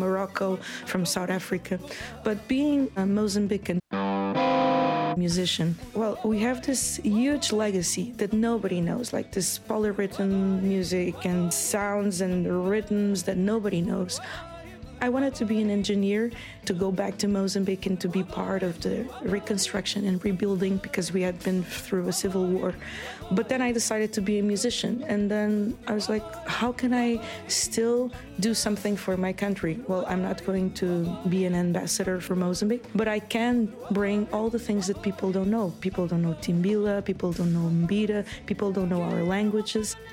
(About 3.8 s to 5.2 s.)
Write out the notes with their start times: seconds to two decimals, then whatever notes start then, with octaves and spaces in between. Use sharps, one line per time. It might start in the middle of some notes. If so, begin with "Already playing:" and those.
3.93 G2
4.35 D#3 C4 B4 F5